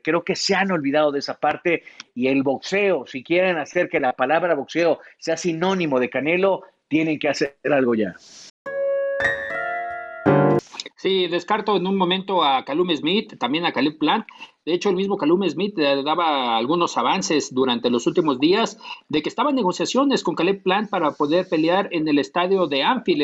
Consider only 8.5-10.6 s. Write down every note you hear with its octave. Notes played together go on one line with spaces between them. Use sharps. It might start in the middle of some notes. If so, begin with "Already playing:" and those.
C#5
A6 A#6
E5 F5
A#2 D3 G3 C#4